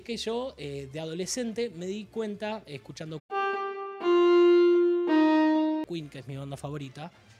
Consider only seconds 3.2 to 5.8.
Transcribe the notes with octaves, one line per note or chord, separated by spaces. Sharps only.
G4
F4
D#4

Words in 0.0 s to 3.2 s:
es que yo, eh, de adolescente, me di cuenta, escuchando